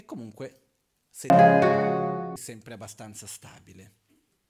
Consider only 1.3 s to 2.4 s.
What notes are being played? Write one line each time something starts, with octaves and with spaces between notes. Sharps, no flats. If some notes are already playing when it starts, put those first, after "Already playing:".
Already playing: C#3 F3 G#3 C5
G#4
F#4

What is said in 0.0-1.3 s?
comunque sei